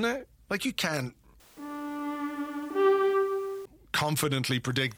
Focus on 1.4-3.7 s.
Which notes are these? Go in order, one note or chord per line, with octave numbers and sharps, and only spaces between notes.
D4
G4